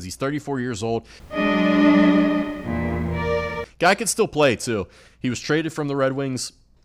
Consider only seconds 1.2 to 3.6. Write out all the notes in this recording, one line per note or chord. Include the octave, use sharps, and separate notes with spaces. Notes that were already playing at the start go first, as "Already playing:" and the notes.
F#3 G#3 D4 D#5
E2 A#2
A#4 D5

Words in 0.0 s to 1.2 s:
He's 34 years old.